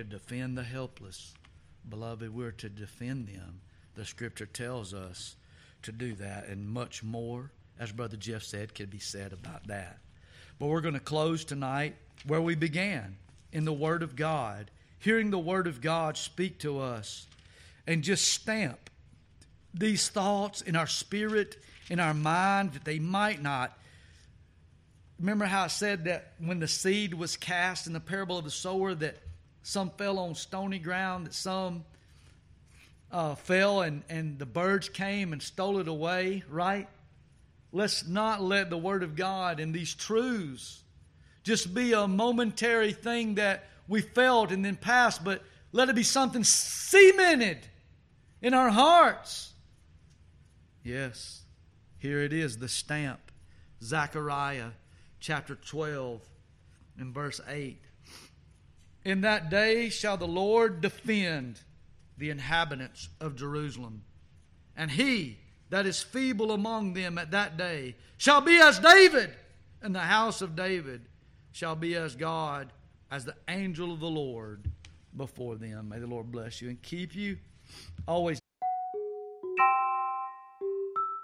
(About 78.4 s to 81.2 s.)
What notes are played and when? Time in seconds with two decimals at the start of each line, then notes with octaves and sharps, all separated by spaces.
78.62 F#5
78.94 G#4
79.43 F#4
79.57 G5 C6 E6 A#6 D7 E7
80.61 G4
80.96 E6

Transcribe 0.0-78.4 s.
defend the helpless. Beloved, we're to defend them. The scripture tells us to do that, and much more, as Brother Jeff said, could be said about that. But we're going to close tonight where we began in the Word of God, hearing the Word of God speak to us and just stamp these thoughts in our spirit, in our mind, that they might not. Remember how I said that when the seed was cast in the parable of the sower, that some fell on stony ground, that some uh, fell and, and the birds came and stole it away, right? Let's not let the Word of God and these truths just be a momentary thing that we felt and then passed, but let it be something cemented in our hearts. Yes, here it is, the stamp. Zechariah chapter 12 and verse 8. In that day shall the Lord defend the inhabitants of Jerusalem, and he that is feeble among them at that day shall be as David, and the house of David shall be as God, as the angel of the Lord before them. May the Lord bless you and keep you, always